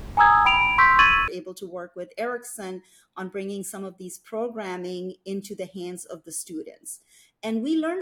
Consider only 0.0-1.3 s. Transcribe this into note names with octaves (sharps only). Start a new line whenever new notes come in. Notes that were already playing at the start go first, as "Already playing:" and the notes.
G#5 A#5 D#6 E6 G#6
G5 B5 D7 F7
C6 C#6 E6 G6 B6
C#6 E6 G#6 A6 D#7 F#7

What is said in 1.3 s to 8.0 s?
able to work with Ericsson on bringing some of these programming into the hands of the students. And we learned